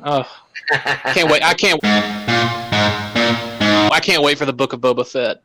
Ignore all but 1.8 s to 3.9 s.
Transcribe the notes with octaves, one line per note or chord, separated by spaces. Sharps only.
G#2
A#2
G#2
A#2
G#2